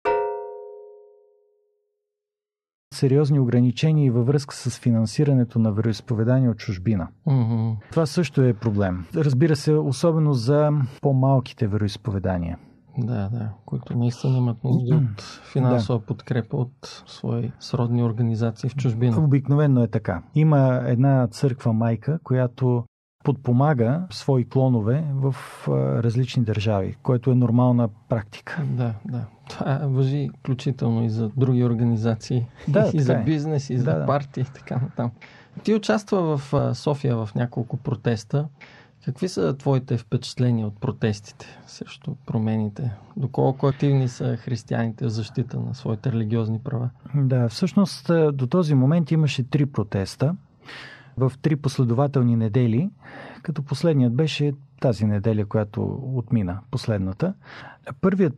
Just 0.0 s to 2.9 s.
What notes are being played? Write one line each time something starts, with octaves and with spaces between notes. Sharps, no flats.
G#4 B4 C5 F5 A#5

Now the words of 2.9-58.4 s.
сериозни ограничения във връзка с финансирането на вероисповедания от чужбина. Mm-hmm. Това също е проблем. Разбира се, особено за по-малките вероисповедания. Да, да, които наистина имат нужда от финансова да. подкрепа от свои сродни организации в чужбина. Обикновено е така. Има една църква майка, която подпомага свои клонове в различни държави, което е нормална практика. Да, да. Това въжи включително и за други организации, да, и за е. бизнес, и да, за да. партии и така натам. Ти участва в София в няколко протеста. Какви са твоите впечатления от протестите срещу промените? Доколко активни са християните в защита на своите религиозни права? Да, всъщност до този момент имаше три протеста в три последователни недели, като последният беше тази неделя, която отмина, последната. Първият